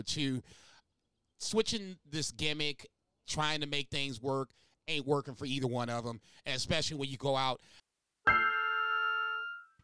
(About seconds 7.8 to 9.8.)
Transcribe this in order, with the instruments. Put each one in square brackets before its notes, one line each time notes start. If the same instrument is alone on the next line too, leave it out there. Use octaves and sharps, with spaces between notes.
[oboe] A4 [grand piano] E6 [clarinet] F6 [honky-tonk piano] G6 C7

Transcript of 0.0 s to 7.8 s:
two. Switching this gimmick, trying to make things work, ain't working for either one of them. And especially when you go out